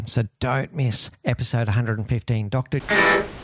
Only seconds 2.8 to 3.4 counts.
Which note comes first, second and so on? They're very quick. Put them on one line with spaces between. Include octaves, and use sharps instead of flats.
G#3 G3 E3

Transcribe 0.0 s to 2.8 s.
So don't miss episode 115. Dr.